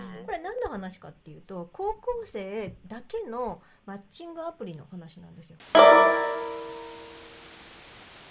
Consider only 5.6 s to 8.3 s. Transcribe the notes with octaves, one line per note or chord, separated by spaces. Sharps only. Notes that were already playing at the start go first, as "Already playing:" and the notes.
E4 A#4 D5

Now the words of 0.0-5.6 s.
これ何の話かっていうと高校生だけのマッチングアプリの話なんですよ。